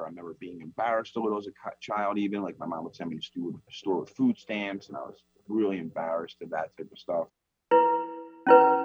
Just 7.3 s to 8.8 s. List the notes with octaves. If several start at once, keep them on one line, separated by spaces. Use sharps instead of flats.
E4 B4
C#4 E4 B4